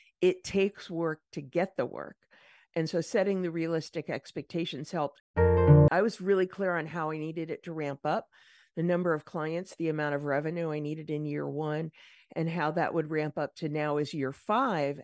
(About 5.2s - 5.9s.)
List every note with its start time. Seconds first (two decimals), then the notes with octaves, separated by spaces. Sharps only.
5.36 F2 A#4
5.57 C5
5.67 D3